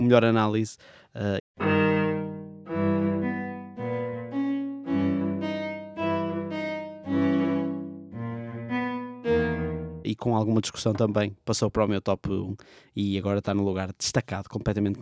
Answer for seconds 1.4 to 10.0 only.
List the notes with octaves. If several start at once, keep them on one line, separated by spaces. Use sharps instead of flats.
G2 D#3
G2 E3
B3
A#2 B3
C#4
G2 E3 C#4
D#4
G2 E3 E4
D#4
G2 E3 C#4
A#2
B3
E2 D#3 A#3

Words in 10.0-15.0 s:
e com alguma discussão também, passou para o meu top 1 e agora está no lugar destacado, completamente